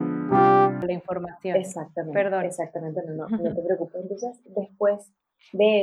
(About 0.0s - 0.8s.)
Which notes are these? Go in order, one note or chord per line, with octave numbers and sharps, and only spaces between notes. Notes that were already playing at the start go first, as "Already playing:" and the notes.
Already playing: D3 F3 G#3 B3
C3 G3 D4 F4 G4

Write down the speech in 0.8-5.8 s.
La información. Exactamente. Perdón. Exactamente, no, no, no te preocupes. Entonces, después de